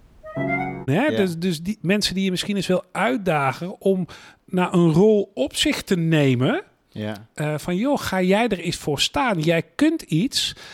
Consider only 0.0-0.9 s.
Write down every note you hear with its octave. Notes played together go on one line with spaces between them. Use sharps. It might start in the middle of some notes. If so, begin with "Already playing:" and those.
D#5
C#2 C#3 F#3 E5
F5
F#5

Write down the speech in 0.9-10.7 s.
Hè? Ja. Dus, dus die mensen die je misschien eens wil uitdagen om naar een rol op zich te nemen. Ja. Uh, van joh, ga jij er eens voor staan? Jij kunt iets